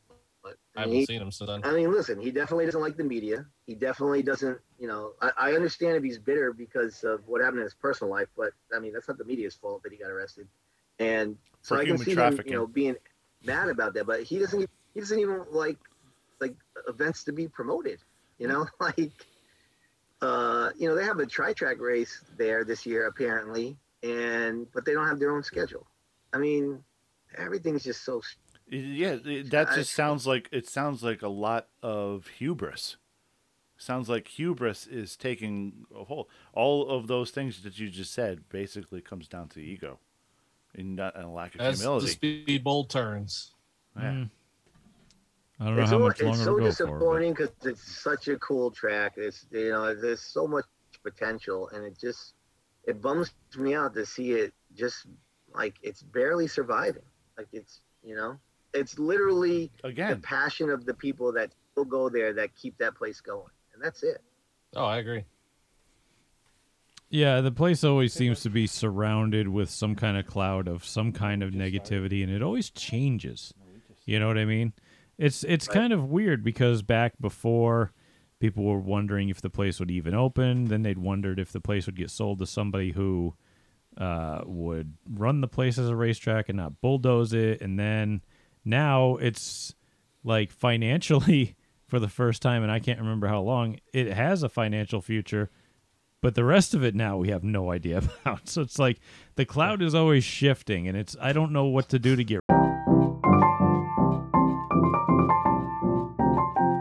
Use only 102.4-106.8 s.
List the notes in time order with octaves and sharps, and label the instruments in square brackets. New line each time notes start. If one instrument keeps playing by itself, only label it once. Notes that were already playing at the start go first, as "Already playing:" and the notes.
[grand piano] C2 C3 E3 G5 A#5
C2 C3 E3
G2 D3 F3 C6
D6
A5 C6
G2 D3 F3
C2 C3 E3
C2 C3 E3 A5 C6
F2 C3 E3 D6
C6
A#5 D6
F2 C3 E3 C6
D6
A5 C6
C2 A#2 F3 A5 C6
C2 A#2 F3
D2 C3 F3 G5 A#5
A5 C6
C3 F3 G5 A#5